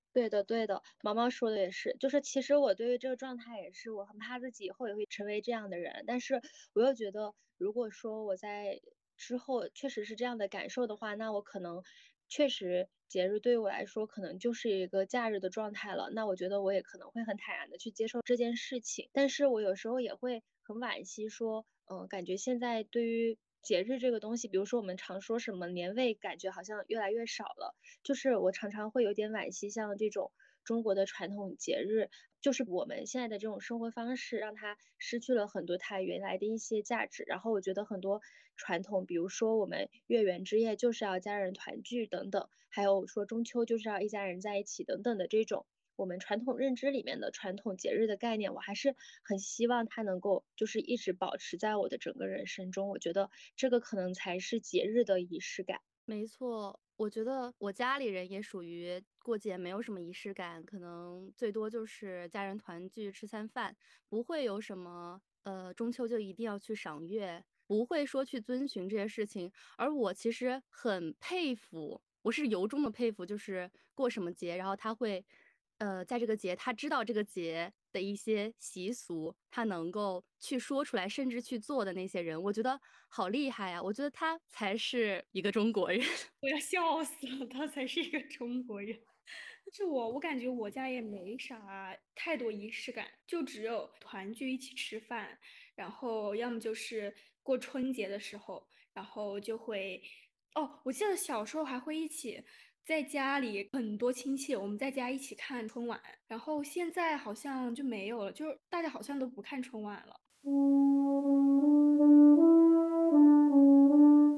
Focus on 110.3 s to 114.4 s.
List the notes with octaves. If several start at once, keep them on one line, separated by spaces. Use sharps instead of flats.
C#4
C#4
D4
D4
E4
D4
C#4
D4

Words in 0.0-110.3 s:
对的，对的，毛毛说的也是，就是其实我对于这个状态也是，我很怕自己以后也会成为这样的人，但是我又觉得，如果说我在之后确实是这样的感受的话，那我可能确实。节日对于我来说，可能就是一个假日的状态了。那我觉得我也可能会很坦然的去接受这件事情。但是我有时候也会很惋惜，说，嗯，感觉现在对于节日这个东西，比如说我们常说什么年味，感觉好像越来越少了。就是我常常会有点惋惜，像这种。中国的传统节日，就是我们现在的这种生活方式，让它失去了很多它原来的一些价值。然后我觉得很多传统，比如说我们月圆之夜就是要家人团聚等等，还有说中秋就是要一家人在一起等等的这种我们传统认知里面的传统节日的概念，我还是很希望它能够就是一直保持在我的整个人生中。我觉得这个可能才是节日的仪式感。没错。我觉得我家里人也属于过节没有什么仪式感，可能最多就是家人团聚吃餐饭，不会有什么呃中秋就一定要去赏月，不会说去遵循这些事情。而我其实很佩服，我是由衷的佩服，就是过什么节，然后他会呃在这个节他知道这个节。的一些习俗，他能够去说出来，甚至去做的那些人，我觉得好厉害呀！我觉得他才是一个中国人，我要笑死了，他才是一个中国人。就我，我感觉我家也没啥太多仪式感，就只有团聚一起吃饭，然后要么就是过春节的时候，然后就会，哦，我记得小时候还会一起。在家里很多亲戚，我们在家一起看春晚，然后现在好像就没有了，就是大家好像都不看春晚了。